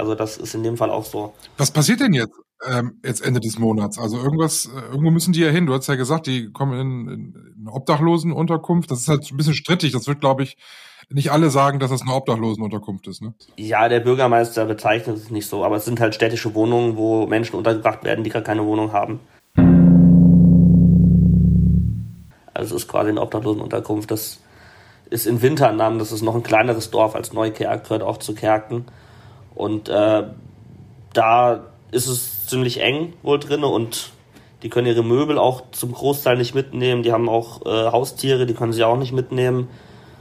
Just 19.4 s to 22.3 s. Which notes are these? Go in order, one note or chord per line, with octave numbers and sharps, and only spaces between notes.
D1 F3 C4